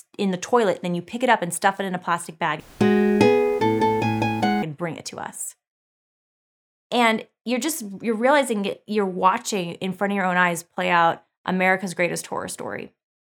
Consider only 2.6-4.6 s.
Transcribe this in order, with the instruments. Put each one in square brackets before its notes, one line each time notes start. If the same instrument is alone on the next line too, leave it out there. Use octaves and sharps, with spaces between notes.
[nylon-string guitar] G#3 F#4
B3 G#4
A2 A4
A4
A2 G#5
G#5
G#3 F#5